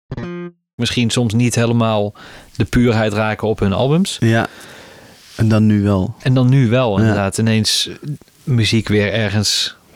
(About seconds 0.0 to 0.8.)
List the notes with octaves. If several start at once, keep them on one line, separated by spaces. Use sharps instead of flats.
C3
A#2
F3